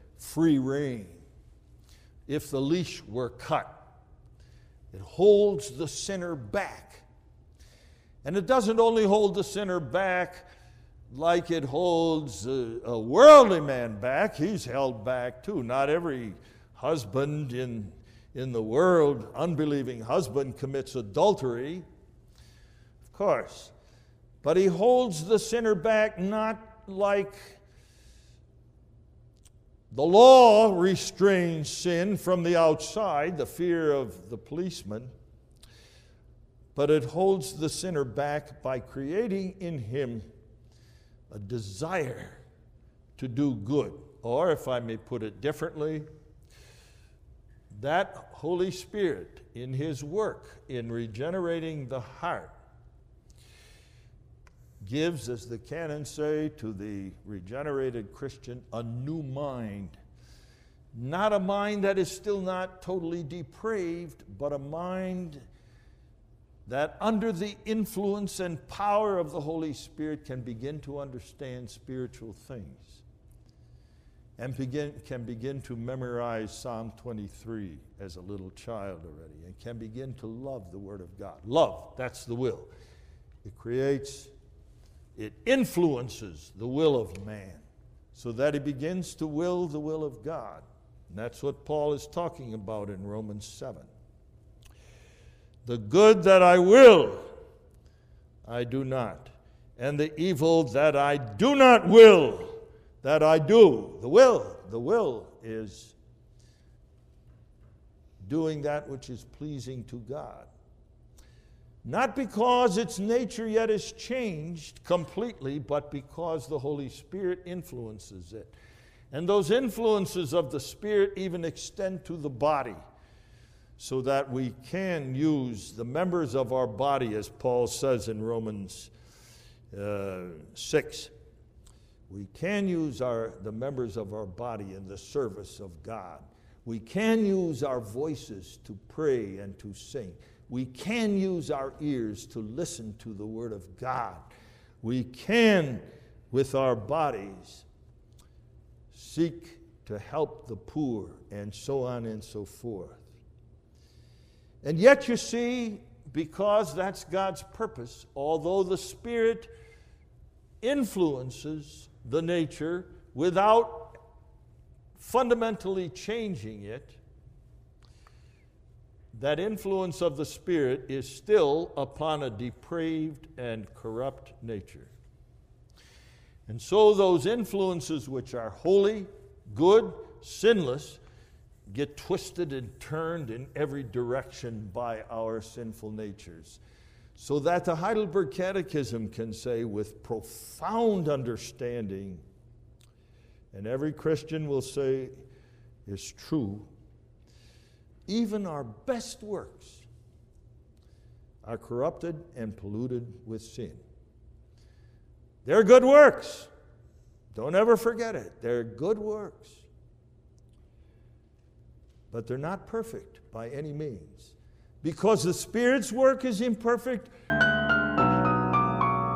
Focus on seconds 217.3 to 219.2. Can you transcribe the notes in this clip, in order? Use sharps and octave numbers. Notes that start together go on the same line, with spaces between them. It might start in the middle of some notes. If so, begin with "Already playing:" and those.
Already playing: D2 D3 G6
F#6
F6
B1 B2 F#3 E6
D#6
D6
C#6